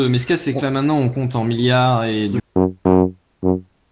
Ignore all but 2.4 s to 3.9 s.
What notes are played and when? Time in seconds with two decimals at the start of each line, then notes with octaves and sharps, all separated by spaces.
2.56 F#2
2.85 F#2
3.44 F#2